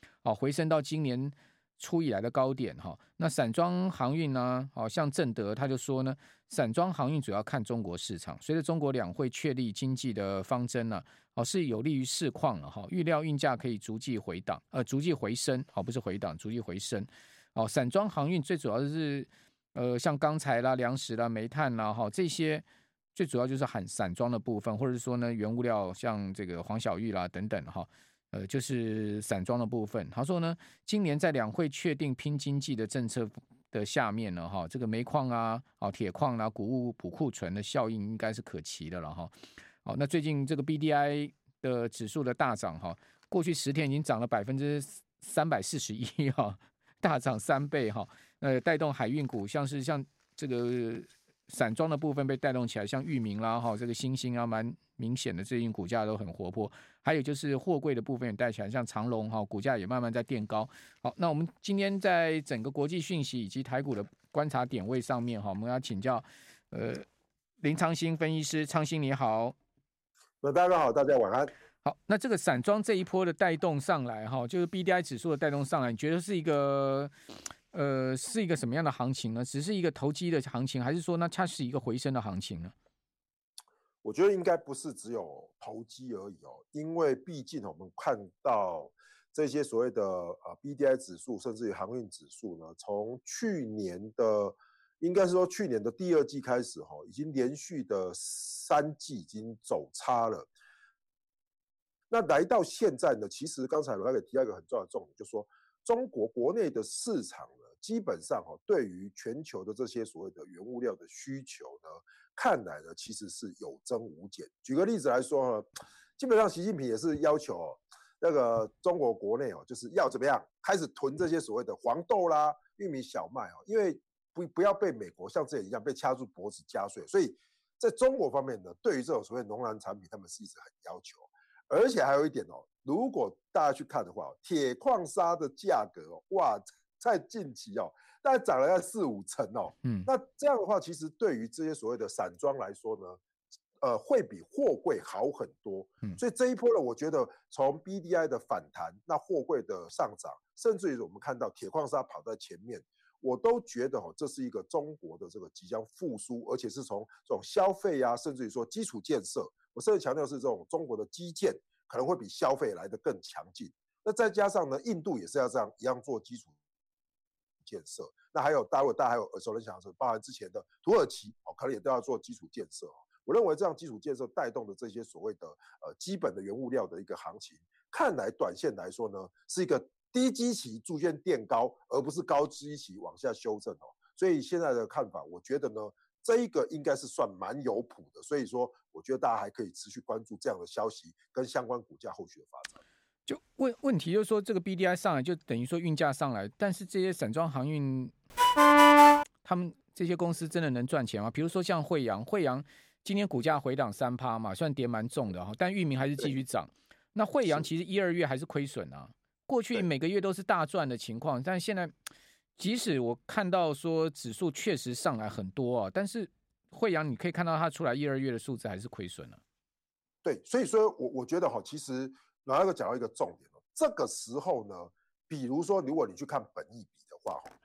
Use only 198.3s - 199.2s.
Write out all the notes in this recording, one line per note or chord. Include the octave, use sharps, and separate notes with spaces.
B5
D4 C6
B5
A5